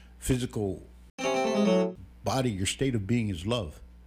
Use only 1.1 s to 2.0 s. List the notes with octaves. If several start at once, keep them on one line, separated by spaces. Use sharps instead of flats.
C4
C3 C#4
C4
A3
G#3
A2 F#3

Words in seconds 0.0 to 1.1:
physical